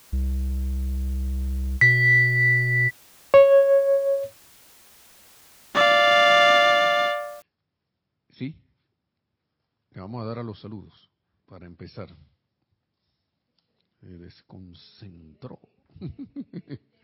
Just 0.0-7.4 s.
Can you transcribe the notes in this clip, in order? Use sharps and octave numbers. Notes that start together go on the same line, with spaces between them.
C2
B2 B6
C#5
D5 F5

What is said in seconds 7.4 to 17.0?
¿Sí? Le vamos a dar a los saludos para empezar. Se desconcentró.